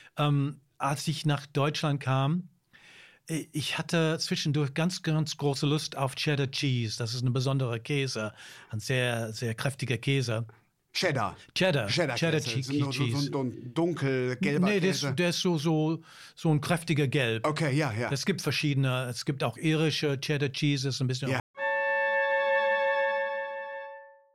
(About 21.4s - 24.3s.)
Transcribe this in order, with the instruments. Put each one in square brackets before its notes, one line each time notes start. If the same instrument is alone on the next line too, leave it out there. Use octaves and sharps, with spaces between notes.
[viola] C#5 A5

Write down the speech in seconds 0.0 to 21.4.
ähm, als ich nach Deutschland kam, äh, ich hatte zwischendurch ganz, ganz große Lust auf Cheddar Cheese. Das ist eine besondere Käse, ein sehr, sehr kräftiger Käse. Cheddar. Cheddar. Cheddar, Cheddar. Cheese. So, so, so ein dunkel gelber Nee, der ist, Käse. der ist so, so, so ein kräftiger Gelb. Okay, ja, ja. Es gibt verschiedene, es gibt auch irische Cheddar Cheese, ist ein bisschen Ja.